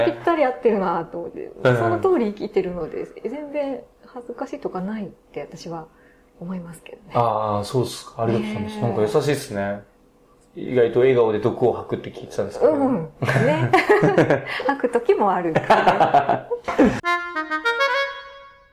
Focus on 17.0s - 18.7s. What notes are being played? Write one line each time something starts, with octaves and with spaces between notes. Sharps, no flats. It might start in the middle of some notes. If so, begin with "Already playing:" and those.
F4
D#4
D#4
A#4
C#5
B4
C#5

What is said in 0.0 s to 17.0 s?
ぴったり合ってるなと思って、その通り生きてるので、全然恥ずかしいとかないって私は思いますけどね。ああ、そうですか。ありがとうございます。なんか優しいですね。意外と笑顔で毒を吐くって聞いてたんですけど、うん。ね。吐く時もあるから